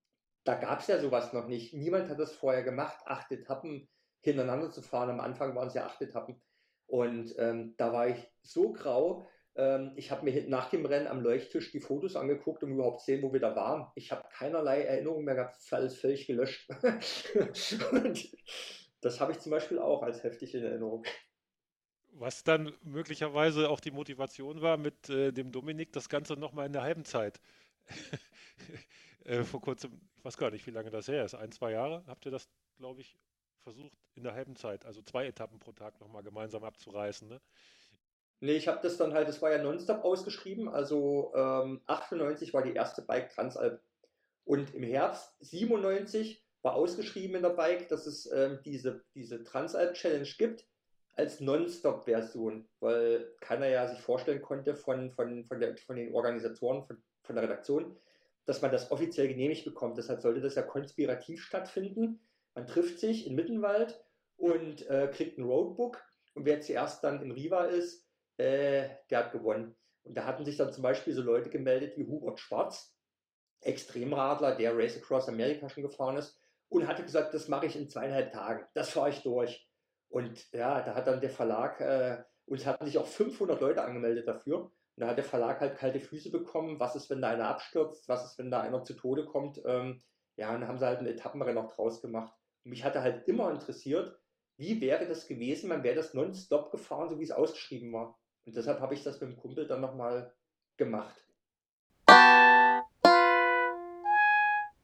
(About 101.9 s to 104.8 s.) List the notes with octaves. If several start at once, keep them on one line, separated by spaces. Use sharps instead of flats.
B3 F#4 G4 A5
F4 B4
G#5